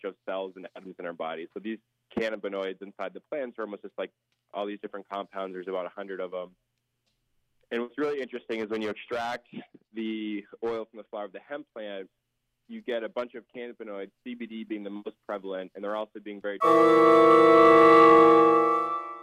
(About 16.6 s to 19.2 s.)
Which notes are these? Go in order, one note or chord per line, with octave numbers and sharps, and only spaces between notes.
A#2 E3 E5 C#6 D6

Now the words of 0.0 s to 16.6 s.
of cells and atoms in our body. So these cannabinoids inside the plants are almost just like all these different compounds. There's about a hundred of them. And what's really interesting is when you extract the oil from the flower of the hemp plant, you get a bunch of cannabinoids, CBD being the most prevalent, and there are also being very